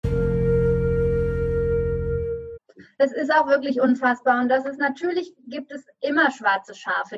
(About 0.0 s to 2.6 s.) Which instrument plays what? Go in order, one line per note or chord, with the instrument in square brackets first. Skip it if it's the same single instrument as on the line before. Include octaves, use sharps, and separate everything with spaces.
[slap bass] F1 D2 [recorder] A#4